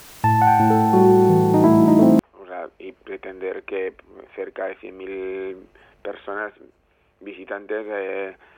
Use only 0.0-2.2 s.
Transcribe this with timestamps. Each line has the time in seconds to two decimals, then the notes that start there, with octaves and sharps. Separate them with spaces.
0.24 A2 A5
0.42 F#5
0.47 G5
0.59 A2
0.70 A4
0.93 G3 F#4
1.29 E3
1.54 D#4
1.64 A3 E4
1.88 D#4
1.99 A3 C4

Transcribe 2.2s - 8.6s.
o sea, y pretender que cerca de 100.000 personas visitantes eh,